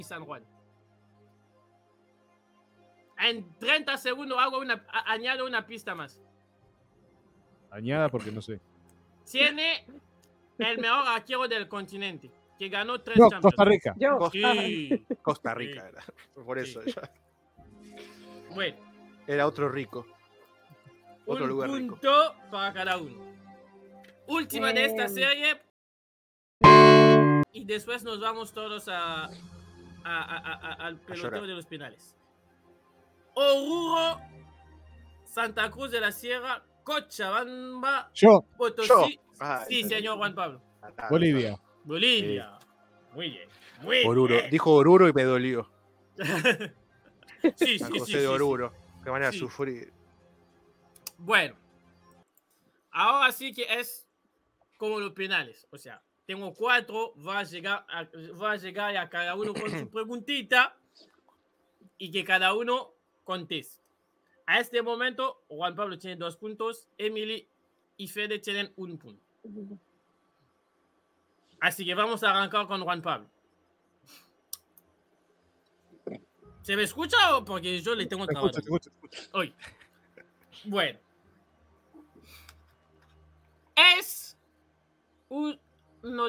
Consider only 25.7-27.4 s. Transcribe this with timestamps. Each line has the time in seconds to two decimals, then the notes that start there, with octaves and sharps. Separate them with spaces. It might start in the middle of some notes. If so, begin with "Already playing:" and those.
26.64 D3 A3 F#4 C6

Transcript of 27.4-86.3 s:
y después nos vamos todos a, a- a- a- a- al peloteo de los penales. Oruro, Santa Cruz de la Sierra, Cochabamba, Yo, Potosí. Ah, sí, señor Juan Pablo. Ah, Bolivia. Bolivia. Muy bien. Muy Oruro. bien. Dijo Oruro y me dolió. sí, San sí, José sí, de sí, Oruro. Qué manera Sí. de sufrir. Bueno, ahora sí que es como los penales. O sea, tengo cuatro, va a llegar a, va a, llegar a cada uno con su preguntita y que cada uno conteste. A este momento, Juan Pablo tiene dos puntos, Emily y Fede tienen un punto. Así que vamos a arrancar con Juan Pablo. ¿Se me escucha o porque yo le tengo te trabajo? Hoy. Bueno. Es uno